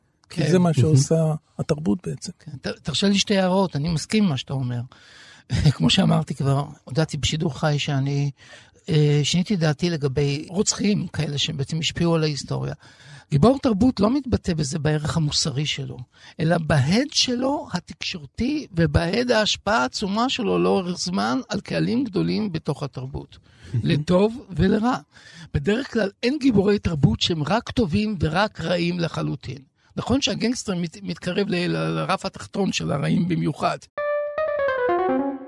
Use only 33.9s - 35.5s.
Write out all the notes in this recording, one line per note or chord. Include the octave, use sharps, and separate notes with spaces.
D5
D#5
D5
C#5
C5
B4
F4
F#4
C4
C#4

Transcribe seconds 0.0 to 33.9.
כי כן. זה מה שעושה התרבות בעצם. ת- תרשה לי שתי הערות, אני מסכים עם מה שאתה אומר. כמו שאמרתי כבר, הודעתי בשידור חי שאני אה, שיניתי דעתי לגבי רוצחים כאלה שבעצם השפיעו על ההיסטוריה. גיבור תרבות לא מתבטא בזה בערך המוסרי שלו, אלא בהד שלו התקשורתי ובהד ההשפעה העצומה שלו לאורך זמן על קהלים גדולים בתוך התרבות, לטוב ולרע. בדרך כלל אין גיבורי תרבות שהם רק טובים ורק רעים לחלוטין. נכון שהגנגסטר מת, מתקרב ל- ל- לרף התחתון של הרעים במיוחד.